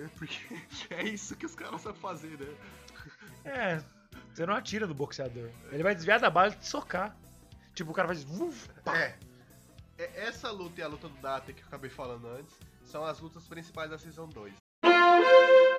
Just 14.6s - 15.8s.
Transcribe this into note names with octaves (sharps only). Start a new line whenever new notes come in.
F4
C5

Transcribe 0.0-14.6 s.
É porque é isso que os caras sabem fazer, né? É, você não atira do boxeador. Ele vai desviar da bala e te socar. Tipo, o cara faz. Uf, pá. É. é- essa luta e a luta do Data que eu acabei falando antes são as lutas principais da Season 2.